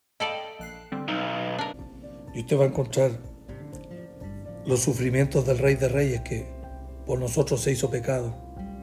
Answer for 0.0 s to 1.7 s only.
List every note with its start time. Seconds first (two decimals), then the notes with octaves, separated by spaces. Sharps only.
0.20 E4 A4 D5 D#5 F5 G5
0.59 A#1 F#6 C7
0.92 D3 G3 C4
1.08 B1 D#4
1.58 D4 A#4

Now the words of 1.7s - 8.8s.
Y usted va a encontrar los sufrimientos del Rey de Reyes que por nosotros se hizo pecado.